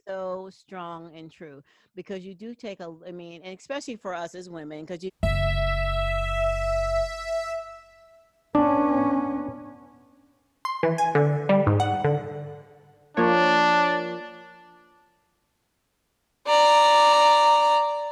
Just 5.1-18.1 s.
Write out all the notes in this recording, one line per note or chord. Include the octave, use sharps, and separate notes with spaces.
F#1 E5
B3 C#4 D4
C6
E3
G#5
D3
G3
G#2
F#5
D3
F3 A#3 D4 C#5
D5 A#5